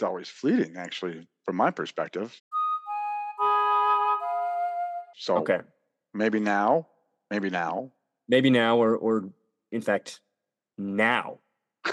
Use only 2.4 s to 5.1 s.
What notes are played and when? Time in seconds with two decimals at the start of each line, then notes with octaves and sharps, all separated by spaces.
2.53 D#6
2.88 G#5
3.39 G#4 G#5 B5 D#6
4.22 F5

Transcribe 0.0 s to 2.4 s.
always fleeting, actually, from my perspective.